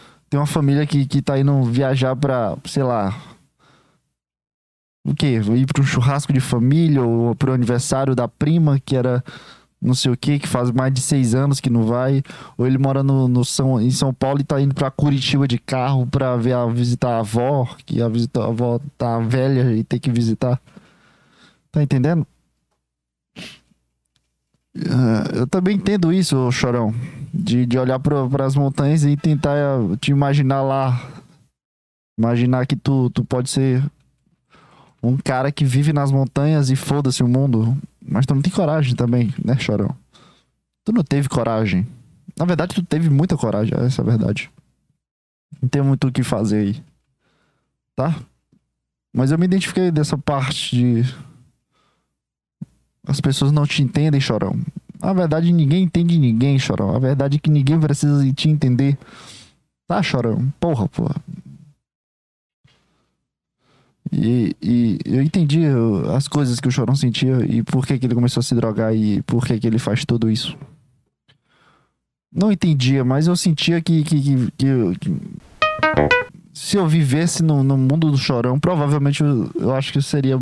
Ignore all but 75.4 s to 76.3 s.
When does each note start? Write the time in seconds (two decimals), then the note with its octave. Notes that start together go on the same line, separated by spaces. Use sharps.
75.62 D#5
75.83 D#4
75.97 D2
76.11 B4